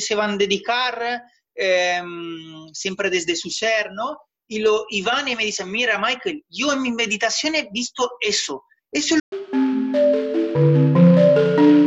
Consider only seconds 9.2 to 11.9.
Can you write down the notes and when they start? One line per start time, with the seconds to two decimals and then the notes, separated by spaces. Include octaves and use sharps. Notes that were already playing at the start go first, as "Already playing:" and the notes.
9.32 G4
9.53 C4
9.72 A3
9.94 D5
10.13 A4
10.34 E4
10.55 D3
10.75 C4
10.95 F3
11.17 D5
11.36 A4
11.58 D4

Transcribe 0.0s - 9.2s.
se van a dedicar, mm, siempre desde su ser, ¿no? Y, lo, y van y me dicen, mira, Michael, yo en mi meditación he visto eso, eso es